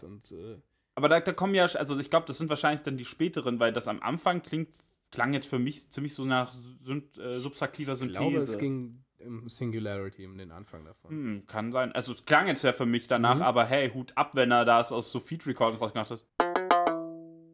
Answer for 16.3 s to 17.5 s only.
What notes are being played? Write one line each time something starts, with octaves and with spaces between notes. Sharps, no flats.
F3
F#3
F3
E3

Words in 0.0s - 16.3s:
Und äh, Aber da, da kommen ja, also ich glaube, das sind wahrscheinlich dann die späteren, weil das am Anfang klingt, klang jetzt für mich ziemlich so nach syn- äh, subtraktiver ich Synthese. glaube, es ging im Singularity, in den Anfang davon. Hm, kann sein. Also es klang jetzt ja für mich danach, aber hey, Hut ab, wenn er das aus so Feature Recordings rausgemacht hat.